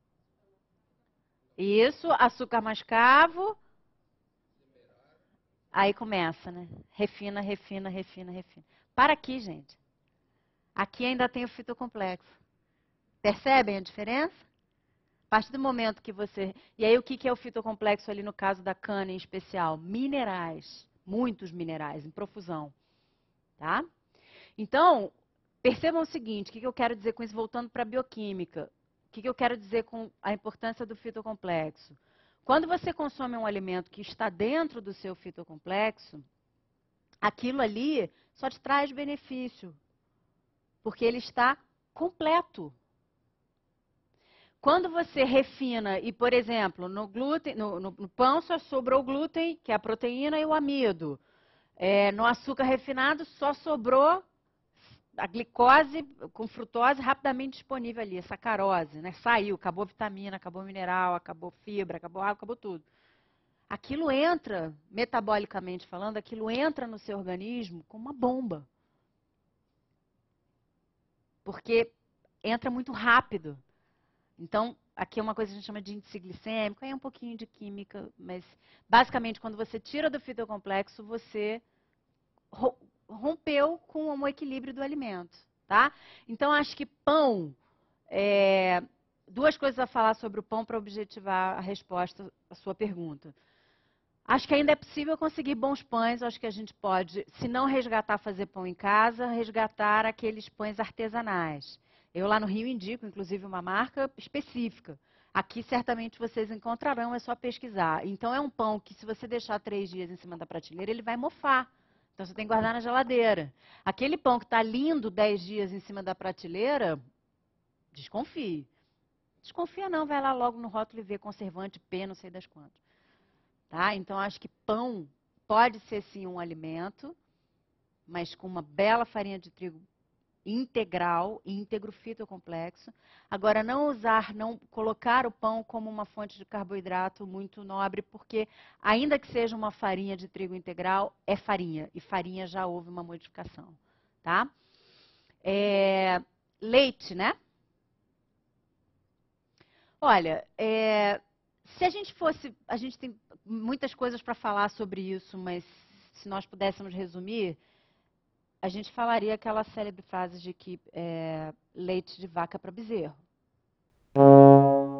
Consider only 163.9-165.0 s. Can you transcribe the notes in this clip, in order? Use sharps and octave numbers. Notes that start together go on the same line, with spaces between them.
C#3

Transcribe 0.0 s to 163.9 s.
Isso, açúcar mascavo, Aí começa, né? Refina, refina, refina, refina. Para aqui, gente. Aqui ainda tem o fitocomplexo. Percebem a diferença? A partir do momento que você. E aí, o que é o fitocomplexo ali no caso da cana em especial? Minerais. Muitos minerais, em profusão. Tá? Então, percebam o seguinte: o que eu quero dizer com isso, voltando para a bioquímica? O que eu quero dizer com a importância do fitocomplexo? Quando você consome um alimento que está dentro do seu fitocomplexo, aquilo ali só te traz benefício, porque ele está completo. Quando você refina e, por exemplo, no, glúten, no, no, no pão só sobrou o glúten, que é a proteína, e o amido. É, no açúcar refinado só sobrou a glicose com frutose rapidamente disponível ali, sacarose, né? Saiu, acabou a vitamina, acabou mineral, acabou fibra, acabou água, acabou tudo. Aquilo entra, metabolicamente falando, aquilo entra no seu organismo como uma bomba. Porque entra muito rápido. Então, aqui é uma coisa que a gente chama de índice glicêmico, aí é um pouquinho de química, mas basicamente quando você tira do fitocomplexo, você rompeu com o equilíbrio do alimento, tá? Então acho que pão, é, duas coisas a falar sobre o pão para objetivar a resposta à sua pergunta. Acho que ainda é possível conseguir bons pães, acho que a gente pode, se não resgatar fazer pão em casa, resgatar aqueles pães artesanais. Eu lá no Rio indico, inclusive, uma marca específica. Aqui certamente vocês encontrarão, é só pesquisar. Então é um pão que se você deixar três dias em cima da prateleira, ele vai mofar. Então você tem que guardar na geladeira. Aquele pão que está lindo 10 dias em cima da prateleira, desconfie. Desconfia não, vai lá logo no rótulo e vê conservante P, não sei das quantas. Tá? Então acho que pão pode ser sim um alimento, mas com uma bela farinha de trigo integral, íntegro, fitocomplexo. Agora, não usar, não colocar o pão como uma fonte de carboidrato muito nobre, porque ainda que seja uma farinha de trigo integral, é farinha, e farinha já houve uma modificação, tá? É, leite, né? Olha, é, se a gente fosse, a gente tem muitas coisas para falar sobre isso, mas se nós pudéssemos resumir, a gente falaria aquela célebre frase de que é, leite de vaca para bezerro.